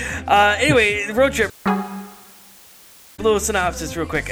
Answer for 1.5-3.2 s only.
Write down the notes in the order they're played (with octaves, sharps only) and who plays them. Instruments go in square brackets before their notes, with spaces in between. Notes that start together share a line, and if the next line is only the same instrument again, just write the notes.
[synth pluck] G3 F#4 G#4